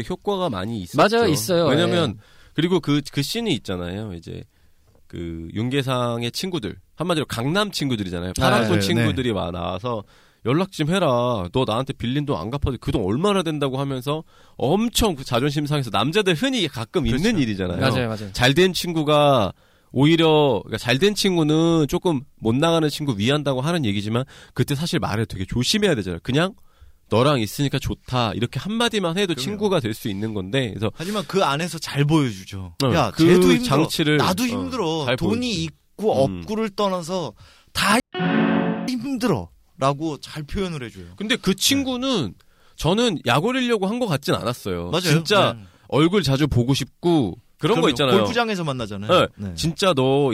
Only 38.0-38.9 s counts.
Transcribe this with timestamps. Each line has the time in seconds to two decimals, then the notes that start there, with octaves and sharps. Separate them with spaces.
38.15 F#4
38.19 F3
38.24 C#4
38.28 A3
38.33 F4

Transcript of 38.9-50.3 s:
힘들어. 라고 잘 표현을 해줘요. 근데 그 친구는 저는 약 올리려고 한것 같진 않았어요. 맞아요. 진짜 네. 얼굴 자주 보고 싶고 그런 거. 있잖아요. 골프장에서 만나잖아요. 네. 네. 진짜 너